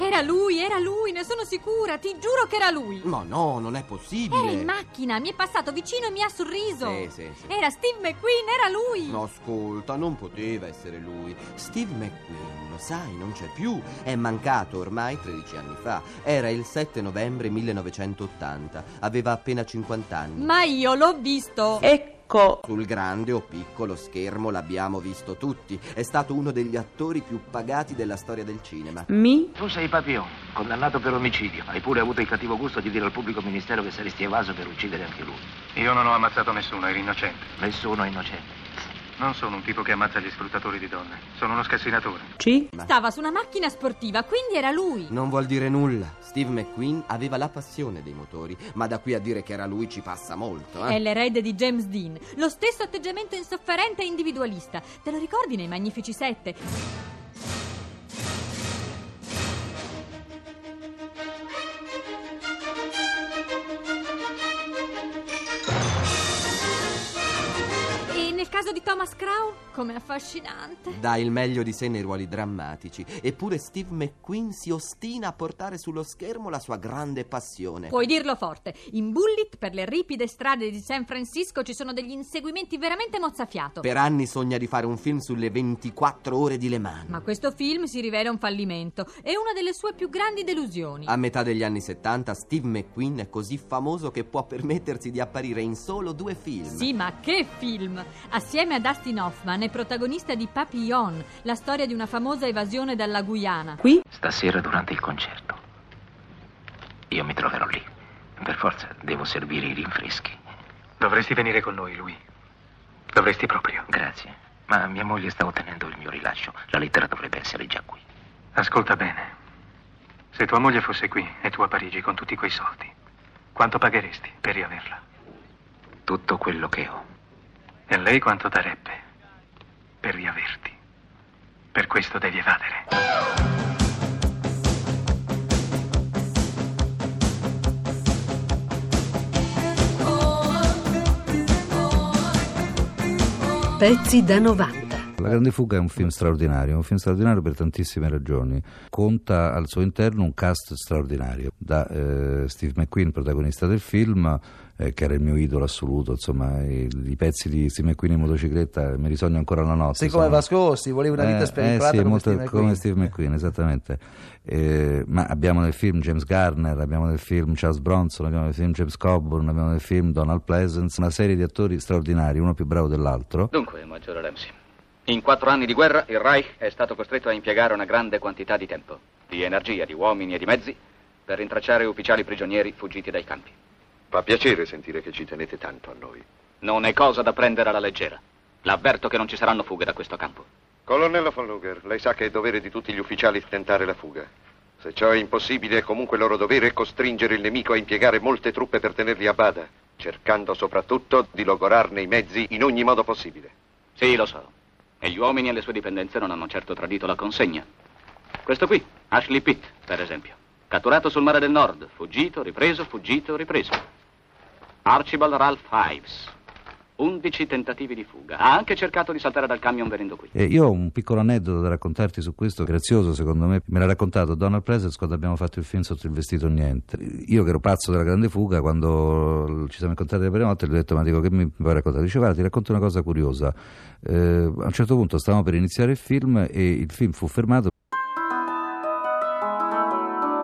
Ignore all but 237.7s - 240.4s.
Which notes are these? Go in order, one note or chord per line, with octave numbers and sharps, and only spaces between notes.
C5
E4
B3
A5
D#5
F#5
E5
G#3
E4
A3
F#3
D4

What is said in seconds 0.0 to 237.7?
Era lui, era lui, ne sono sicura, ti giuro che era lui. Ma no, non è possibile. Era in macchina, mi è passato vicino e mi ha sorriso. Sì, sì, sì. Era Steve McQueen, era lui. No, ascolta, non poteva essere lui. Steve McQueen, lo sai, non c'è più. È mancato ormai 13 anni fa. Era il 7 novembre 1980. Aveva appena 50 anni. Ma io l'ho visto. Ecco. Sul grande o piccolo schermo l'abbiamo visto tutti. È stato uno degli attori più pagati della storia del cinema. Mi? Tu sei Papillon, condannato per omicidio. Hai pure avuto il cattivo gusto di dire al pubblico ministero che saresti evaso per uccidere anche lui. Io non ho ammazzato nessuno, ero innocente. Nessuno è innocente. Non sono un tipo che ammazza gli sfruttatori di donne. Sono uno scassinatore. C? Stava su una macchina sportiva, quindi era lui. Non vuol dire nulla. Steve McQueen aveva la passione dei motori, ma da qui a dire che era lui ci passa molto, eh? È l'erede di James Dean. Lo stesso atteggiamento insofferente e individualista. Te lo ricordi nei Magnifici Sette? Thomas Crown, come affascinante. Dà il meglio di sé nei ruoli drammatici. Eppure Steve McQueen si ostina a portare sullo schermo la sua grande passione. Puoi dirlo forte. In Bullitt, per le ripide strade di San Francisco, ci sono degli inseguimenti veramente mozzafiato. Per anni sogna di fare un film sulle 24 ore di Le Mans. Ma questo film si rivela un fallimento. È una delle sue più grandi delusioni. A metà degli anni 70 Steve McQueen è così famoso che può permettersi di apparire in solo due film. Sì, ma che film! Assieme a Dustin Hoffman è protagonista di Papillon, la storia di una famosa evasione dalla Guyana. Qui? Stasera durante il concerto. Io mi troverò lì. Per forza devo servire i rinfreschi. Dovresti venire con noi, lui. Dovresti proprio. Grazie. Ma mia moglie sta ottenendo il mio rilascio. La lettera dovrebbe essere già qui. Ascolta bene. Se tua moglie fosse qui e tu a Parigi con tutti quei soldi, quanto pagheresti per riaverla? Tutto quello che ho. E lei quanto darebbe per riaverti? Per questo devi evadere. Pezzi da 90. La Grande Fuga è un film straordinario, un film straordinario per tantissime ragioni. Conta al suo interno un cast straordinario, da eh, Steve McQueen, protagonista del film, eh, che era il mio idolo assoluto, insomma, i, i pezzi di Steve McQueen in motocicletta mi risogno ancora la notte. Come sono- Vasco Rossi, volevi una vita eh, spericolata eh sì, come molto- Steve McQueen. come Steve McQueen, esattamente. Eh, ma abbiamo nel film James Garner, abbiamo nel film Charles Bronson, abbiamo nel film James Coburn, abbiamo nel film Donald Pleasance, una serie di attori straordinari, uno più bravo dell'altro. Dunque, Maggiore Ramsey, in quattro anni di guerra il Reich è stato costretto a impiegare una grande quantità di tempo, di energia, di uomini e di mezzi per rintracciare ufficiali prigionieri fuggiti dai campi. Fa piacere sentire che ci tenete tanto a noi. Non è cosa da prendere alla leggera. L'avverto che non ci saranno fughe da questo campo. Colonnello von Luger, lei sa che è dovere di tutti gli ufficiali tentare la fuga. Se ciò è impossibile, è comunque loro dovere costringere il nemico a impiegare molte truppe per tenerli a bada, cercando soprattutto di logorarne i mezzi in ogni modo possibile. Sì, lo so. E gli uomini e le sue dipendenze non hanno certo tradito la consegna. Questo qui, Ashley Pitt, per esempio. Catturato sul mare del nord, fuggito, ripreso, fuggito, ripreso. Archibald Ralph Ives. 11 tentativi di fuga. Ha anche cercato di saltare dal camion venendo qui. E io ho un piccolo aneddoto da raccontarti su questo, grazioso secondo me. Me l'ha raccontato Donald Pleasence quando abbiamo fatto il film Sotto il vestito niente. Io che ero pazzo della grande fuga, quando ci siamo incontrati la prima volta, gli ho detto: Ma dico, che mi puoi raccontare? Dice: Guarda, ti racconto una cosa curiosa. Eh, a un certo punto stavamo per iniziare il film e il film fu fermato